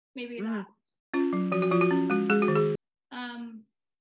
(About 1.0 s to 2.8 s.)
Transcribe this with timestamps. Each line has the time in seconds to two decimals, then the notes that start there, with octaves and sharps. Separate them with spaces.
1.14 C#4 F4
1.33 F#3
1.52 F3 F#4
1.62 F#4
1.71 F3 F4
1.81 F#4
1.91 C#4
2.10 G#3 F#4
2.29 G#3 G#4
2.42 F#4
2.48 D#3
2.56 G#4